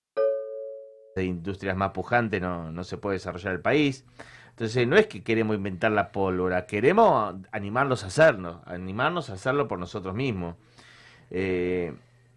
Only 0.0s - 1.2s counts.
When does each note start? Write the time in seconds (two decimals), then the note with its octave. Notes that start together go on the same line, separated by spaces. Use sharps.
0.17 A4 C#5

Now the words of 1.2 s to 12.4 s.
de industrias más pujantes no, no se puede desarrollar el país. Entonces no es que queremos inventar la pólvora, queremos animarlos a hacernos, animarnos a hacerlo por nosotros mismos. Eh,